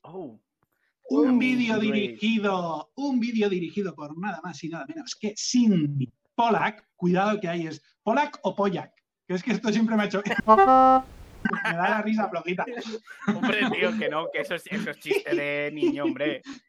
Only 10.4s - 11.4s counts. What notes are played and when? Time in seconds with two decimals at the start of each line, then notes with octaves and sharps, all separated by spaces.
10.48 A3
10.57 G4
10.66 C4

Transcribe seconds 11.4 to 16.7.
me da la risa flojita. hombre, tío, que no, que eso es, eso es chiste de niño, hombre.